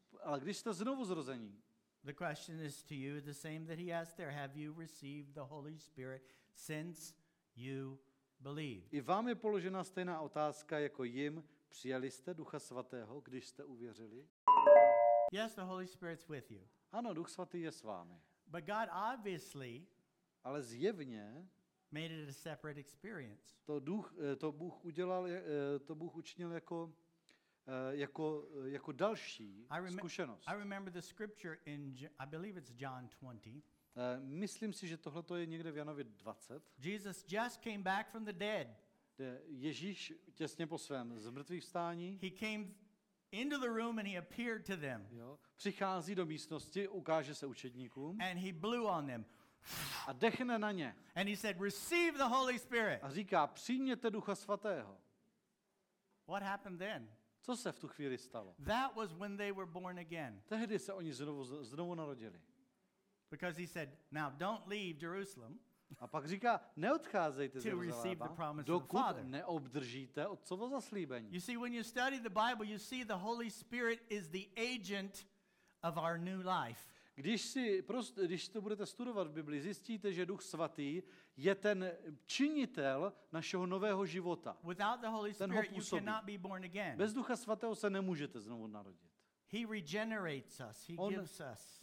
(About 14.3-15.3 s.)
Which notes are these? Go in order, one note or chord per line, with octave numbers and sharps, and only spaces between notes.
B5
A#5
D5
F5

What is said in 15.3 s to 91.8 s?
Yes, the Holy Spirit's with you. Ano, duch svatý je s vámi. But God obviously Ale zjevně made it a separate experience. to, duch, eh, to Bůh udělal, eh, to Bůh učinil jako, eh, jako, jako další I, remem- zkušenost. I remember the scripture in, I believe it's John 20. Eh, Myslím si, že tohle je někde v Janově 20, Jesus just came back from the dead. Ježíš těsně po svém zmrtvých vstání He came into the room and he appeared to them. jo, přichází do místnosti, ukáže se učedníkům And he blew on them. a dechne na ně And he said, Receive the Holy Spirit. a říká, přijměte ducha svatého. What happened then? Co se v tu chvíli stalo? That was when they were born again. Tehdy se oni znovu, znovu narodili. Because he said, Now don't leave Jerusalem A pak říká, neodcházejte z Jeruzaléma, dokud neobdržíte otcovo zaslíbení. You see, when you study the Bible, you see the Holy Spirit is the agent of our new life. Když, si, prost, když to budete studovat v Bibli, zjistíte, že Duch Svatý je ten činitel našeho nového života. Without the Holy Ten ho působí. Bez Ducha Svatého se nemůžete znovu narodit. He regenerates us, He On gives us.